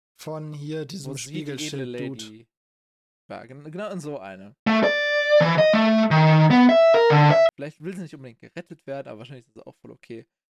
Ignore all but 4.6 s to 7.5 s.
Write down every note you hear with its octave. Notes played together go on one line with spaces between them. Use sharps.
A3
D5
E3
D#5
A3
D#3
B3
E5
A#4
D3
E5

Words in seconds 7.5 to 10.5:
Vielleicht will sie nicht unbedingt gerettet werden, aber wahrscheinlich ist das auch voll okay.